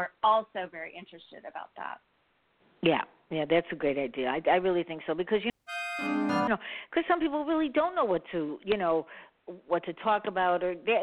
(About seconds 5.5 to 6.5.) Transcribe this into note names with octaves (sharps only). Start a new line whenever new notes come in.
F5 D#6 G6
G#3 C4 D4
B3 D5 F6